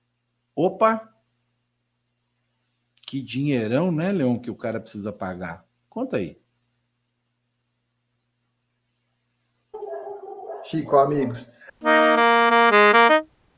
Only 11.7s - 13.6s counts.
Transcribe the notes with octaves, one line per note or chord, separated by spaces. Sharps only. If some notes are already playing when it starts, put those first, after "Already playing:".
A#3 D#4
A#3
A#3
G#3
A#3
D#4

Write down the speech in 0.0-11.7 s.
opa, que dinheirão, né, Leão, que o cara precisa pagar. Conta aí. Chico, amigos,